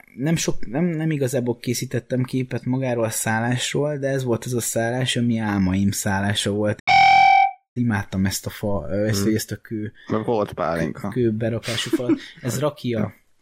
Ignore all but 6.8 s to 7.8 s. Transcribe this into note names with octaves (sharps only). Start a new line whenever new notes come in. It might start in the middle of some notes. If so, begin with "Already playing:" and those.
F#5 G5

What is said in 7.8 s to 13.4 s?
Imádtam ezt a fa, ezt, hmm. ezt a kő. Meg volt pálinka. Kő berakású falat. Ez rakia.